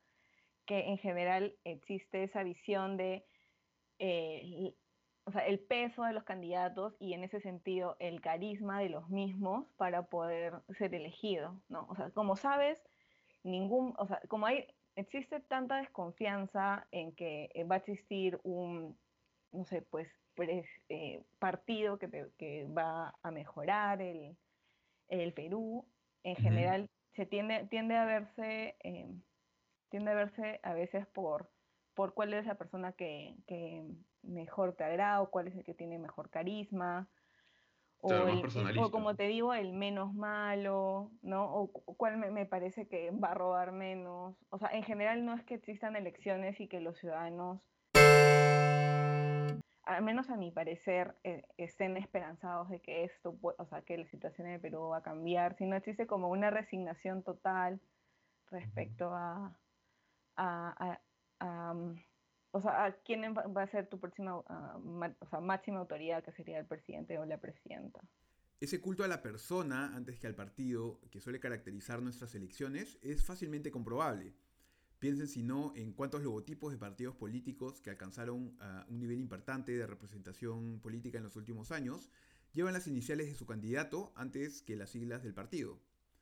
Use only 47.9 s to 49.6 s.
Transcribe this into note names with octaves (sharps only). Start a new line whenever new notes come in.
D3 A4 C5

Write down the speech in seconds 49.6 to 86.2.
al menos a mi parecer, eh, estén esperanzados de que esto, o sea, que la situación en el Perú va a cambiar, sino existe como una resignación total respecto a, a, a, o sea, a quién va a ser tu próxima, o sea, máxima autoridad, que sería el presidente o la presidenta. Ese culto a la persona antes que al partido, que suele caracterizar nuestras elecciones, es fácilmente comprobable. Piensen si no en cuántos logotipos de partidos políticos que alcanzaron un nivel importante de representación política en los últimos años llevan las iniciales de su candidato antes que las siglas del partido.